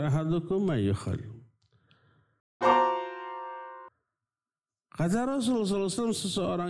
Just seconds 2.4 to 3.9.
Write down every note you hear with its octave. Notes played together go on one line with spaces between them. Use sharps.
F4 F#4 C5 A5 A#5 D6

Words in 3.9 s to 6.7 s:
Kata Rasul SAW seseorang